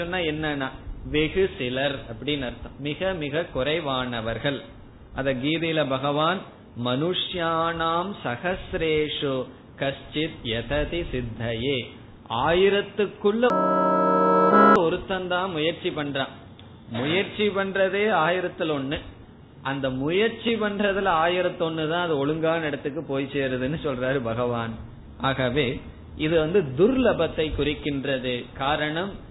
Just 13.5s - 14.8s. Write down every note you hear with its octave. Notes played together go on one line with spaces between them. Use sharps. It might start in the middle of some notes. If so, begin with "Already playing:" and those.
Already playing: D#2 D#3 F#3 C#4 E4
D#2 C#3 G#3 C#4 E4